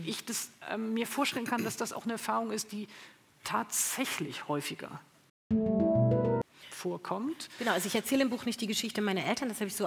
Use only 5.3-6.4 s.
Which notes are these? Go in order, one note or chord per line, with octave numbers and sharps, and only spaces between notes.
A3
G3
E4
B2
B4
A#4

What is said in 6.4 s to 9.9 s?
vorkommt. Genau, also ich erzähle im Buch nicht die Geschichte meiner Eltern, das habe ich so